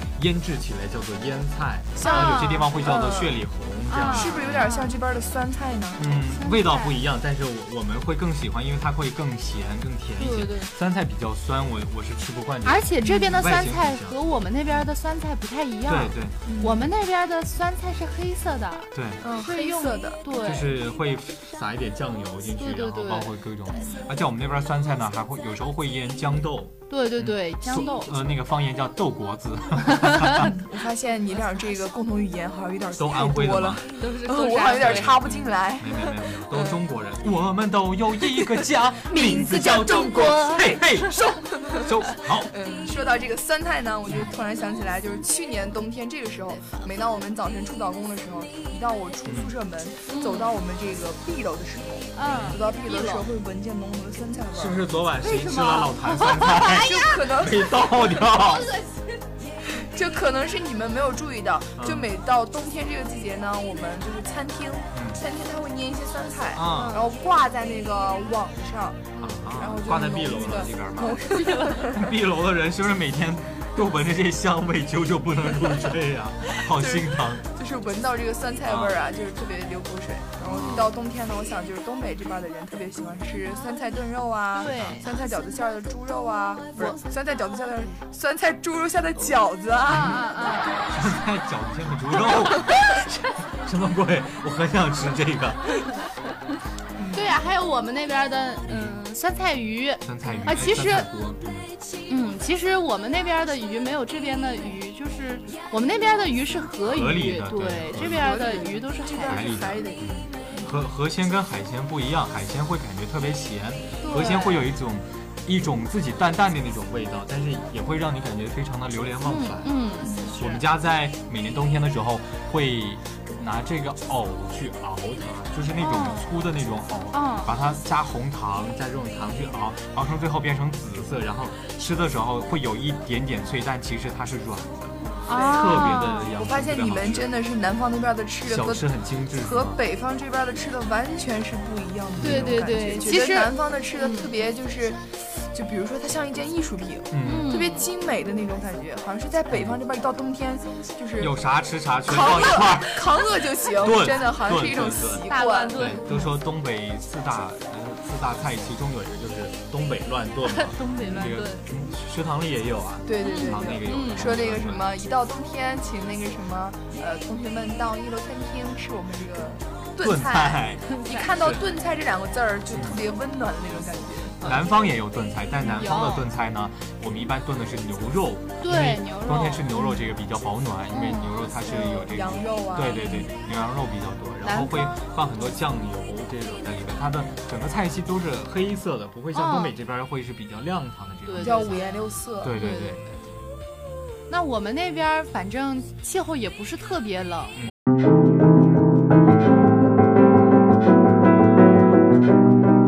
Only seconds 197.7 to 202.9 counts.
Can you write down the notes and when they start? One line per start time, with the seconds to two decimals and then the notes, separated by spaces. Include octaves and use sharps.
197.87 C3
198.04 E3 A3 D#4
198.22 C3
198.40 E3 A3 D#4
198.57 C3
198.75 E3 A3 D#4
198.92 C3
199.10 E3 A3 D#4
199.27 A2
199.45 G3 C4
199.63 A2
199.81 G3 C4
199.98 A2
200.16 G3 C4
200.34 A2
200.51 G3 C4
200.69 A2
200.86 F#3 B3 E4
201.05 A2
201.22 F#3 B3 E4
201.39 A2
201.57 F#3 B3 E4
201.75 A2
201.92 F#3 B3 E4
202.10 B2
202.28 G3 D#4
202.45 B2
202.63 G3 D#4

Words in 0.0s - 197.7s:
腌制起来，叫做腌菜，然后有些地方会叫做嗯。血里红这样啊。是不是有点像这边的酸菜呢？嗯，味道不一样，但是我我们会更喜欢，因为它会更咸、更甜一些。对对酸菜比较酸，我我是吃不惯这。而且这边的酸菜和我们那边的酸菜不太一样。对对我们那边的酸菜是黑色的，对，嗯，黑色的。对，就是会撒一点酱油进去，对对然后包括各种，而且我们那边酸菜呢，还会有时候会腌豇豆，对对对，豇豆。呃，那个方言叫豆果子，我发现你俩这个共同语言好像有点都安徽的了，？都是呃我好像有点插不进来。没没没没有，都是中国人。我们都有一个家， 名字叫中国嘿嘿，收收好。嗯，说到这个酸菜呢，我就突然想起来，就是去年冬天这个时候，每当我们早晨出早工的时候，一到我出宿舍门，走到我们这个 B 楼的时候，嗯走到 B 楼的时候会闻见浓浓的酸菜味，是不是昨晚谁吃了老坛酸菜？就可能被倒掉。这可能是你们没有注意到，就每到冬天这个季节呢，我们就是餐厅，餐厅它会捏一些酸菜，啊。然后挂在那个网上，然后就挂在浓 B 楼郁的的这边 吗？壁楼的人是不是每天都闻着这些香味，久久不能入睡呀？好心疼。就是闻到这个酸菜味儿啊，就是特别流口水。然后一到冬天呢，我想就是东北这边的人特别喜欢吃酸菜炖肉啊，对酸菜饺子馅儿的猪肉啊，不是酸菜饺子馅的酸菜猪肉馅的饺子啊，酸菜饺子馅的猪肉，什么鬼？我很想吃这个嗯，对呀、还有我们那边的嗯酸菜鱼，酸菜鱼啊其实其实我们那边的鱼没有这边的鱼，就是我们那边的鱼是河鱼，对对，这边的鱼都是海里的。河河鲜跟海鲜不一样，海鲜会感觉特别咸，对河鲜会有一种一种自己淡淡的那种味道，但是也会让你感觉非常的流连忘返。嗯，我们家在每年冬天的时候会拿这个藕去熬它，就是那种哦粗的那种藕，嗯把它加红糖，加这种糖去熬，熬成最后变成紫色，然后吃的时候会有一点点脆，但其实它是软的，啊特别的洋。我发现你们真的是南方那边的吃的和小吃很精致，和北方这边的吃的完全是不一样的对那种感觉。对对觉其实得南方的吃的特别就是，就比如说它像一件艺术品，嗯，特别精美的那种感觉，好像是在北方这边一到冬天就是有啥吃啥，全扛放一块饿儿。扛饿就行，真的好像是一种习大惯乱。对炖，都说东北四大呃四大菜，其中有一个就是东北乱炖嘛 东北乱这个炖。嗯食堂里也有啊，对对对食堂那个对。有的。说那个什么，一到冬天，请那个什么，呃，同学们到一楼餐厅吃我们这个炖菜，一看到“炖菜”这两个字儿，就特别温暖的那种感觉。南方也有炖菜，但南方的炖菜呢，我们一般炖的是牛肉，对牛肉冬天吃牛肉这个比较保暖，因为牛肉它是有这个羊肉啊。对对对，牛羊肉比较多，然后会放很多酱油这种在里面，它的整个菜系都是黑色的，不会像东北这边会是比较亮堂的这种。对叫五颜六色。对对对，那我们那边反正气候也不是特别冷，嗯。